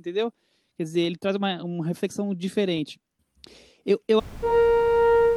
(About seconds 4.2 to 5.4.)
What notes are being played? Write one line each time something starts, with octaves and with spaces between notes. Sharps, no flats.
A#4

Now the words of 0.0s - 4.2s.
entendeu? Quer dizer, ele traz uma, uma reflexão diferente. Eu, eu